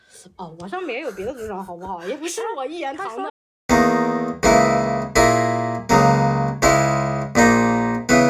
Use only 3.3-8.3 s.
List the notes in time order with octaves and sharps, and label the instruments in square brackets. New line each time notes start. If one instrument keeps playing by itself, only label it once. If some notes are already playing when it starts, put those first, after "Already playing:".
[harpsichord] E2 D#3 A#3
C#2 C#3 E3 A#3 E4
A#2 A#3 E4 G#4
C#2 C#3 F#3 A#3
C#2 C#3 G#3 C#4 E4
A#1 A#2 A#3 D#4
C#3 E3 B3